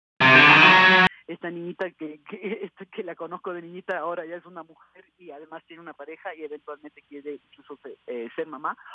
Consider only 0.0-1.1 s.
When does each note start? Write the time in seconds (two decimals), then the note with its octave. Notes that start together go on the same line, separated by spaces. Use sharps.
0.21 C3
0.35 D3
0.49 D#3
0.62 F#3